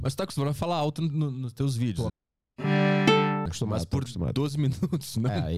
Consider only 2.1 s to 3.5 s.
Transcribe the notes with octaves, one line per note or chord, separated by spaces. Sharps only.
D3 G3
A4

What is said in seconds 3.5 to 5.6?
acostumado, Mas por acostumado. 12 minutos, né?